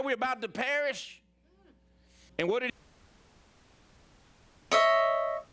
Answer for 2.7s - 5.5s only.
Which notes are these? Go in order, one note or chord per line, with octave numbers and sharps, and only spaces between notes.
C#5 D#5 E5